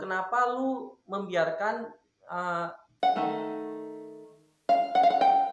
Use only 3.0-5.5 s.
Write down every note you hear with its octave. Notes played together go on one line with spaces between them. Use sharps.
F#5
D#3 F#3 A3
F5
F#5
F5
F#5
G5